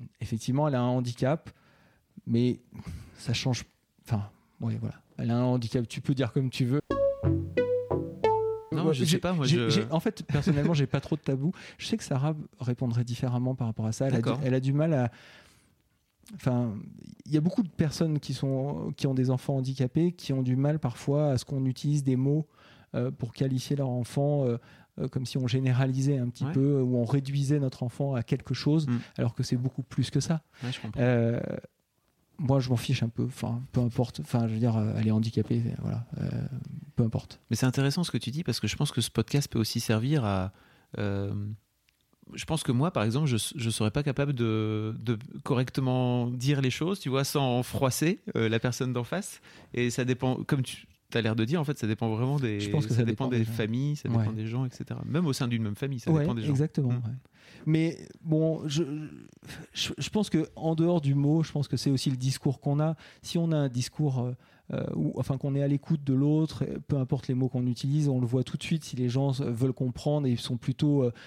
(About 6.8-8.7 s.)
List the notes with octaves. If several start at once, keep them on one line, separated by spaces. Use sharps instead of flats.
G#1 C#5
F#2 C#3 E3
G#1 B4
F#2 C#3 E3
A1 A4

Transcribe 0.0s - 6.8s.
effectivement elle a un handicap mais ça change enfin oui voilà elle a un handicap, tu peux dire comme tu veux.